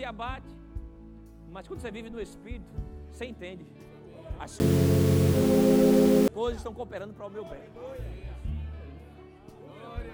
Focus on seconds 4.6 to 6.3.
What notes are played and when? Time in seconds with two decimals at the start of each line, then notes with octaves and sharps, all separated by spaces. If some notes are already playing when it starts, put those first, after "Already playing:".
Already playing: F#2 C#3 F3 A3
5.33 F3 G#3 C4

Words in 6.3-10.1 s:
coisas estão cooperando para o meu bem. Glória